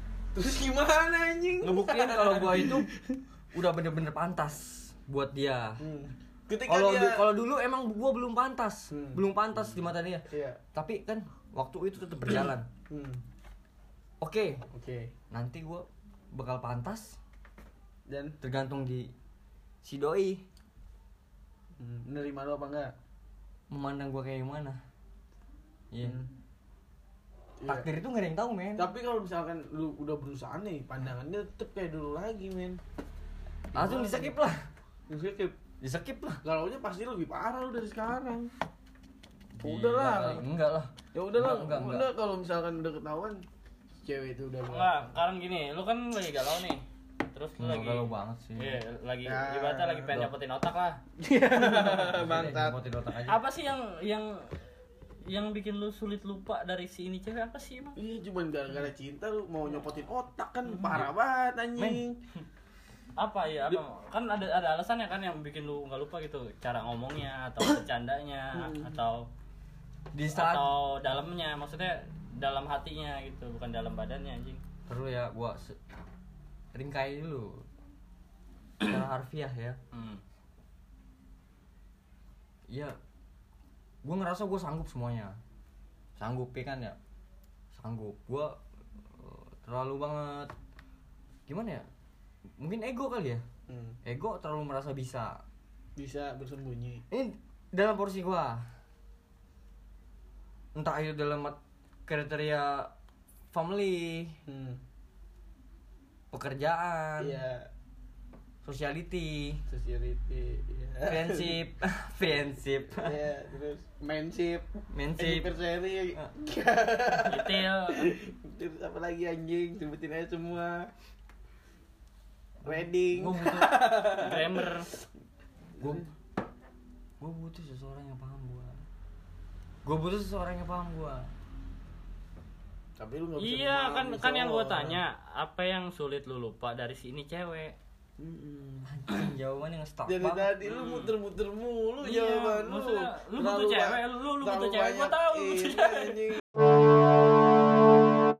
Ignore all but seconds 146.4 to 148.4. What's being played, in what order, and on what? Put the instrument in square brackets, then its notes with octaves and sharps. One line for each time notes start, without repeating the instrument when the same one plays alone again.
[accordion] D3 A3